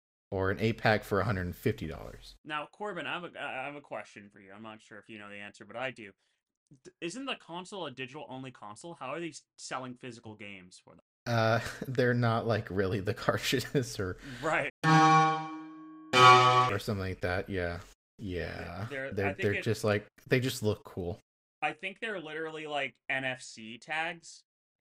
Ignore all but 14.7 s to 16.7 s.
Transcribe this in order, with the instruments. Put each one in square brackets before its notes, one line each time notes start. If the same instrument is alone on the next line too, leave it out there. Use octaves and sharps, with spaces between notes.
[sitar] D#3
B2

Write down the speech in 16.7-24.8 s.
or something like that. Yeah, yeah. They're- They're they're, it- just like they just look cool. I think they're literally like NFC tags.